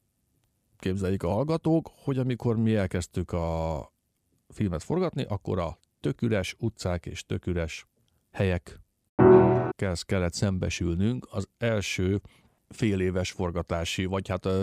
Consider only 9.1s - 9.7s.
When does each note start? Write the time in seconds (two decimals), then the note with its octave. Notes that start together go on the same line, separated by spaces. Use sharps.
9.19 E2 B2 G3 E4 F#4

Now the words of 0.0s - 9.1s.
képzeljük a hallgatók, hogy amikor mi elkezdtük a filmet forgatni, akkor a töküres utcák és töküres helyek